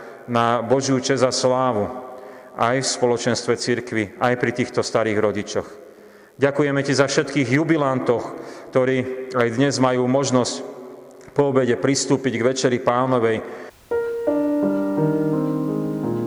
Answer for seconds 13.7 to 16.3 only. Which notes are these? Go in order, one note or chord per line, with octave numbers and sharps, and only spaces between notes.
A#4
D4
G3
D#3
C4
G#3
A#2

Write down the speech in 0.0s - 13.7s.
na Božiu čest a slávu aj v spoločenstve cirkvi, aj pri týchto starých rodičoch. Ďakujeme Ti za všetkých jubilantoch, ktorí aj dnes majú možnosť po obede pristúpiť k Večeri Pánovej